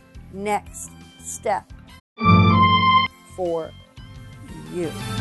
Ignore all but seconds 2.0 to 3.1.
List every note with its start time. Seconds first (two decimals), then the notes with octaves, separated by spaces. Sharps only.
2.21 A1 G2 F3 A3 D6
2.56 C6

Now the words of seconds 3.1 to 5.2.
for you.